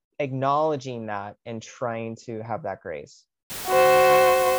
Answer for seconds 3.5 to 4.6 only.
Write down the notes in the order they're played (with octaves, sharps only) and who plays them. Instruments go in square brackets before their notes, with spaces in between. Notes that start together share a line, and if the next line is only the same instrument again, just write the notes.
[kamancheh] F#4 C5